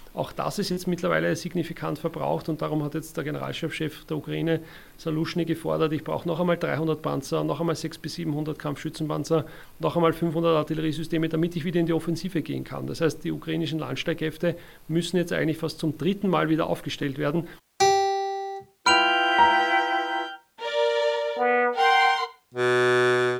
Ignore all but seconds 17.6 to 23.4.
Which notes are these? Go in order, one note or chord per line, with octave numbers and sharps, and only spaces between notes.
G4
E4 F4 B4 G5 B5 F6 D7 F7
A#5
A#4 D5
B3
A#4 F#5 G5 C6
B2